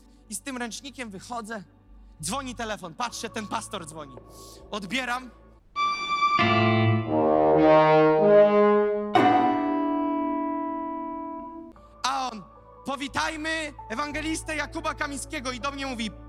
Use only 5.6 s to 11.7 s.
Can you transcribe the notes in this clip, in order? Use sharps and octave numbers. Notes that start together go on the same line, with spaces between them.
D6
A2 E4 F4
D#2
D#3
G#3
B3 D4 E4 F#4 G4 F#5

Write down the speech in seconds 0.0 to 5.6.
I z tym ręcznikiem wychodzę, dzwoni telefon, patrzę, ten pastor dzwoni. Odbieram,